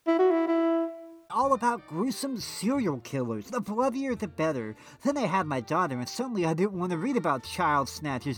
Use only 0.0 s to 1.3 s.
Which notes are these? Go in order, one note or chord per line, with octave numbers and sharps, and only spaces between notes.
E4
F#4
E4
E4